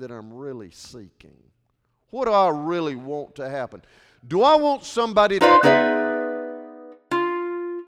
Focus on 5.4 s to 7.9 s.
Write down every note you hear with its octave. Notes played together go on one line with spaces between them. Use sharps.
D#4 F4 B4 C5 D5 F5
B3 D#4 G#4 B4 D5 E5
F4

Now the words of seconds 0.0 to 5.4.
that I'm really seeking? What do I really want to happen? Do I want somebody